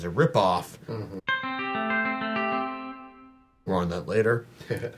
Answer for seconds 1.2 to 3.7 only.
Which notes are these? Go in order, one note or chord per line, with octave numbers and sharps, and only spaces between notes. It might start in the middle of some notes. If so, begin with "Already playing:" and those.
C5
C4
G4
A3
C5
C4
A3
G4
C4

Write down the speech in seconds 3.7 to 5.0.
More on that later.